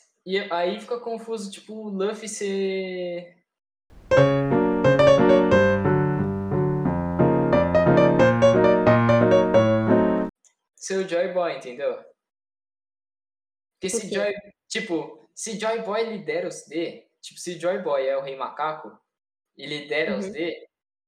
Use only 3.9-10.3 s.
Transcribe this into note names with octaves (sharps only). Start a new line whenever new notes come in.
C5
C#3 C#5
F#3 A#3 D4
C#3 C5
D5
C#5
F#3 A#3 D4
C#5
G2 C5
D3 F#3
G2
D3 F#3
F2
C#3 F3 A#3 D#4
F2 D5
D#5
C#3 F3 A#3 D#4
D5
A#2 C5
C#5
F#3 A#3 D#4
D5
A#2 D#5
D5
F#3 A#3 D#4
C#5
A2 C#5
F#3 A3 C4 D#4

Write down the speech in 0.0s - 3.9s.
e aí fica confuso, tipo, o Luffy ser